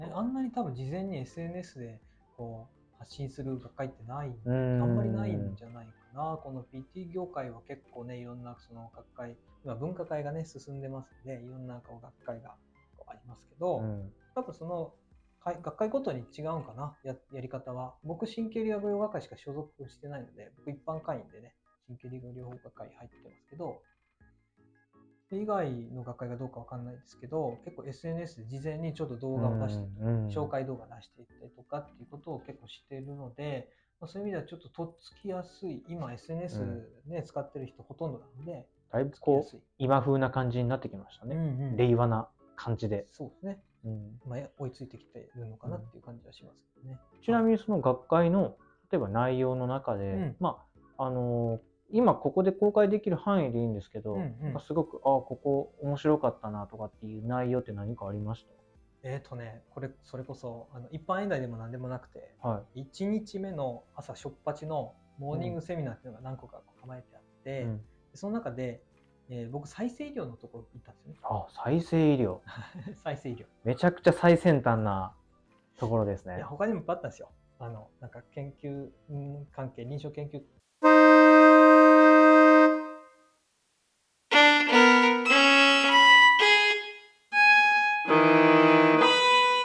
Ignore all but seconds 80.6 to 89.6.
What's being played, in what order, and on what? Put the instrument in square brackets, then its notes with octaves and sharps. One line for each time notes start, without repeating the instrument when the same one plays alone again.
[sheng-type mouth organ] D#4 C5
[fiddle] D4
B3 A#4
C#4 E6
B5
G#4
[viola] G#5
D#3 E3
B4 B5